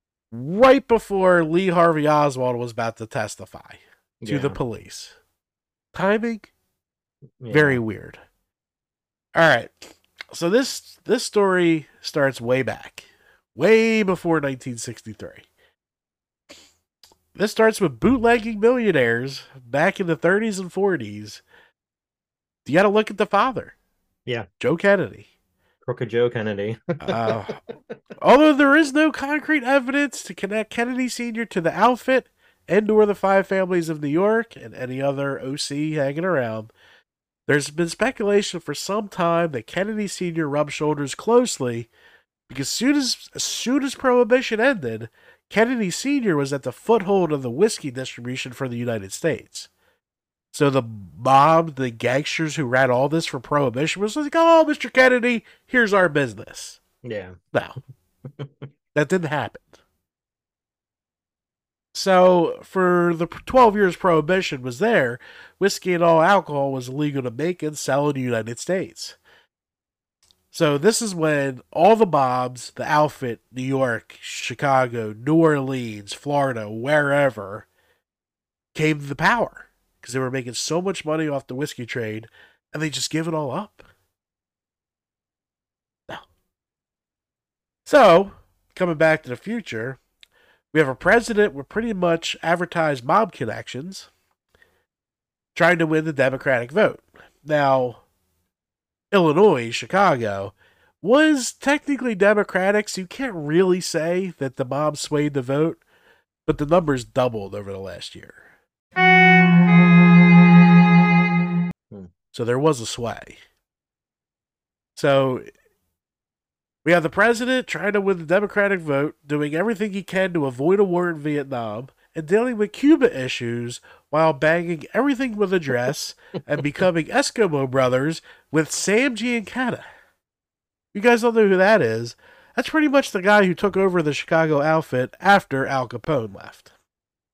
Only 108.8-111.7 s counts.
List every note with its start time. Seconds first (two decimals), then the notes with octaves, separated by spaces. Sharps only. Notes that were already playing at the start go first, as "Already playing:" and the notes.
108.96 F3 F#4
109.68 G#4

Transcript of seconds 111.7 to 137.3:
Hmm. So there was a sway. So we have the president trying to win the Democratic vote, doing everything he can to avoid a war in Vietnam, and dealing with Cuba issues while banging everything with a dress and becoming Eskimo brothers with Sam Giancana. You guys don't know who that is. That's pretty much the guy who took over the Chicago outfit after Al Capone left.